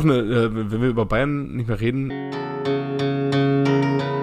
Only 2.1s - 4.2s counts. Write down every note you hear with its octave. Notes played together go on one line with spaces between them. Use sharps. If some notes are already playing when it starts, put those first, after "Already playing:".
Already playing: C#3 F#3
E2 A4
C#3
C#3
C#3
E2 A#4
A#4
C#3 B4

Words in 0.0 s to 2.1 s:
eine, äh, wenn wir über Bayern nicht mehr reden